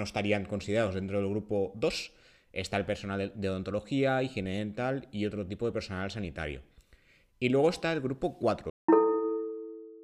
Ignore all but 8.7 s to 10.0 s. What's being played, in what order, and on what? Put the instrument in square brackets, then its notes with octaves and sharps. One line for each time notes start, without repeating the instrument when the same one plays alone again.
[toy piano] E4 A4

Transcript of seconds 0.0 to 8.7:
estarían considerados dentro del grupo 2 Está el personal de odontología, higiene dental y otro tipo de personal sanitario. Y luego está el grupo 4.